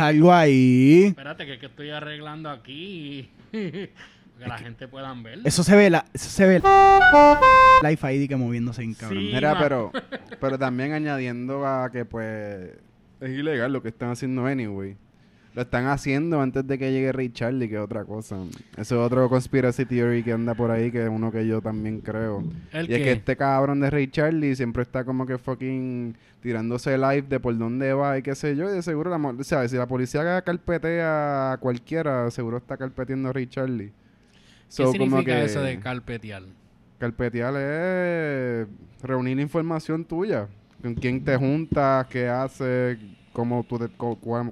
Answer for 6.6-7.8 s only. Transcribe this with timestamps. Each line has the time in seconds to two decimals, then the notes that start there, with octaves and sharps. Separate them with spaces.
6.64 G4
7.01 F#5
7.13 D4
7.42 C5